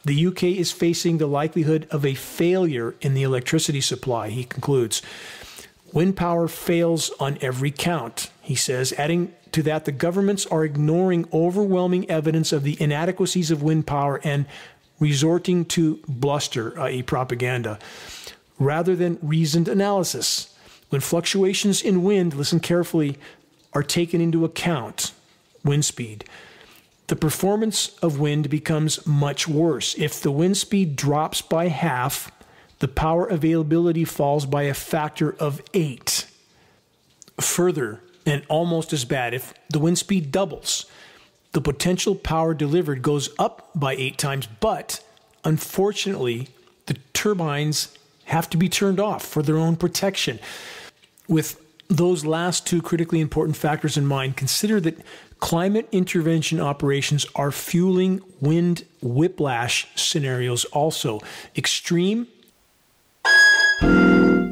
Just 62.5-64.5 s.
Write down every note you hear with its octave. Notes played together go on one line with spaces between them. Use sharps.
G#6
E1 F#3 F5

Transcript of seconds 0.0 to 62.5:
The UK is facing the likelihood of a failure in the electricity supply, he concludes. Wind power fails on every count, he says, adding to that the governments are ignoring overwhelming evidence of the inadequacies of wind power and resorting to bluster, i.e., propaganda, rather than reasoned analysis. When fluctuations in wind, listen carefully, are taken into account, wind speed, the performance of wind becomes much worse. If the wind speed drops by half, the power availability falls by a factor of eight. Further, and almost as bad, if the wind speed doubles, the potential power delivered goes up by eight times, but unfortunately, the turbines have to be turned off for their own protection with those last two critically important factors in mind, consider that climate intervention operations are fueling wind whiplash scenarios also. Extreme